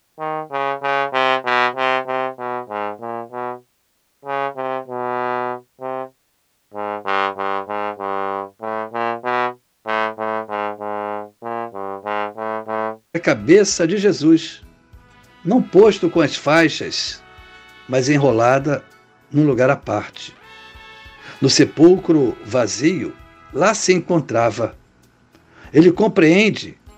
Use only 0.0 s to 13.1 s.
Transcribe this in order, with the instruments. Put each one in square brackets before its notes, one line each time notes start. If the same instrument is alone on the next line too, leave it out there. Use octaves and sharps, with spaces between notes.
[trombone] D#3
C#3
C#3
C3
B2
C3
C3
B2
G#2
A#2
B2
C#3
C3
B2
C3
G#2
G2
G2
G#2
G2
A2
A#2
B2
A2
A2
G#2
G#2
A#2
G2
G#2
A2
A2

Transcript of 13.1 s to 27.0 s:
a cabeça de Jesus, não posto com as faixas, mas enrolada num lugar à parte. No sepulcro vazio, lá se encontrava. Ele compreende